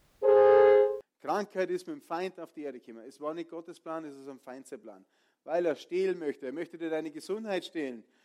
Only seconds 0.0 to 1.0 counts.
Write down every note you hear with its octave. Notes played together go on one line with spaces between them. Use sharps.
G#4 A4 C5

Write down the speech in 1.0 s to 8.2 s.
Krankheit ist mit dem Feind auf die Erde gekommen. Es war nicht Gottes Plan, es ist ein Feindsplan. Weil er stehlen möchte. Er möchte dir deine Gesundheit stehlen.